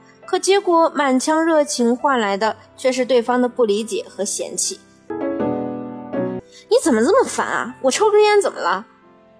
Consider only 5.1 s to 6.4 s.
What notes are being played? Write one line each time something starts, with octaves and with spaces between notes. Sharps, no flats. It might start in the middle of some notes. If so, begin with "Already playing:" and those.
Already playing: B2 E4 G#4 A4
C#4 E4
B2 G#3 B3 D4
B2 F#3 C#4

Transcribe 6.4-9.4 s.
你怎么这么烦啊？我抽根烟怎么了？